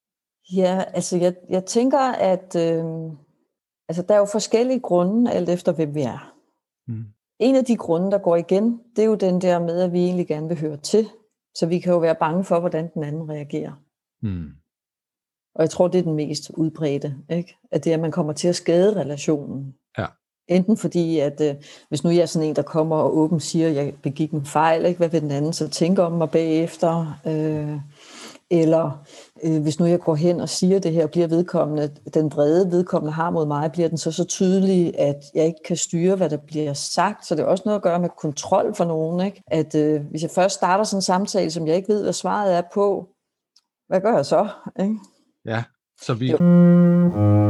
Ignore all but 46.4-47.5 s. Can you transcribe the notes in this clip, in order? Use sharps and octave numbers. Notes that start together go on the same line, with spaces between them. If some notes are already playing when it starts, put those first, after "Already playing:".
Already playing: F3
G#2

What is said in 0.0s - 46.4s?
Ja, altså jeg, jeg tænker, at øh, altså, der er jo forskellige grunde, alt efter hvem vi er. Mm. En af de grunde, der går igen, det er jo den der med, at vi egentlig gerne vil høre til. Så vi kan jo være bange for, hvordan den anden reagerer. Mm. Og jeg tror, det er den mest udbredte, ikke? at det er, at man kommer til at skade relationen. Ja. Enten fordi, at øh, hvis nu jeg er sådan en, der kommer og åbent siger, at jeg begik en fejl, ikke? hvad vil den anden så tænke om mig bagefter? Øh, eller øh, hvis nu jeg går hen og siger det her, bliver vedkommende, den vrede vedkommende har mod mig, bliver den så så tydelig, at jeg ikke kan styre, hvad der bliver sagt. Så det er også noget at gøre med kontrol for nogen. Ikke? At øh, hvis jeg først starter sådan en samtale, som jeg ikke ved, hvad svaret er på, hvad gør jeg så? Ikke? Ja, så vi jo.